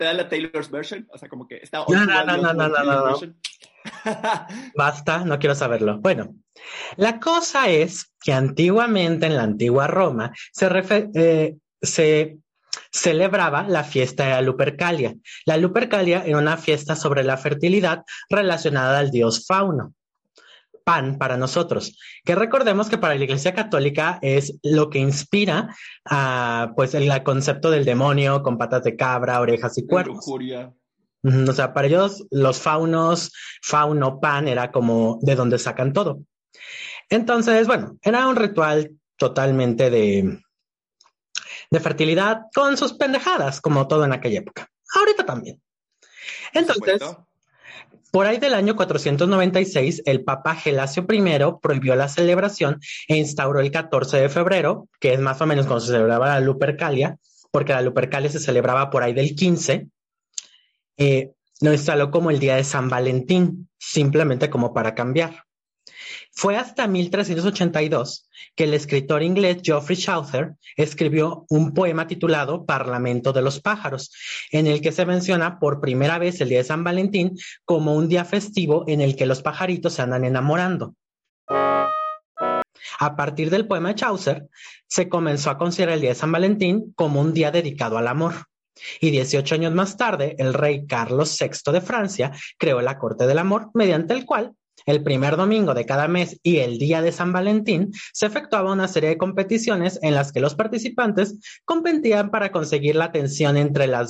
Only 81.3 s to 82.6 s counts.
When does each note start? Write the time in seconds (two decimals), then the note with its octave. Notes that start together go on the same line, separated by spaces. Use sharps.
81.50 F#2 C#3 G#3 C#4 D#5
82.39 D#3 F#3 B3 E5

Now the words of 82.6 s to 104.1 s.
A partir del poema de Chaucer, se comenzó a considerar el día de San Valentín como un día dedicado al amor. Y 18 años más tarde, el rey Carlos VI de Francia creó la Corte del Amor, mediante el cual el primer domingo de cada mes y el día de San Valentín se efectuaba una serie de competiciones en las que los participantes competían para conseguir la atención entre las